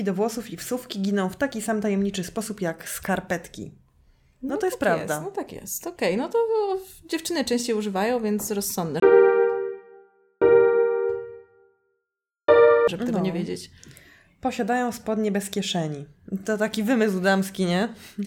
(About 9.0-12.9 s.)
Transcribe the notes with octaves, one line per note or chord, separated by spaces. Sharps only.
G4 A#4
G4 A#4
A#4 D5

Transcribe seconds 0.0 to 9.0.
do włosów i wsówki giną w taki sam tajemniczy sposób jak skarpetki. No, no to jest tak prawda. Jest, no tak jest. Okej, okay. no to dziewczyny częściej używają, więc rozsądne,